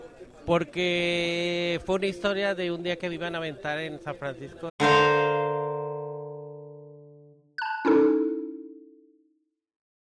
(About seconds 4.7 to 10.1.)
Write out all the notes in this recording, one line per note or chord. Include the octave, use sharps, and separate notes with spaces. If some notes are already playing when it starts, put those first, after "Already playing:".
D3 A#4 C5 F5
A5 F#6
C#4 D#4 E4 A4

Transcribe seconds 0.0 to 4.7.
Porque fue una historia de un día que me iban a aventar en San Francisco,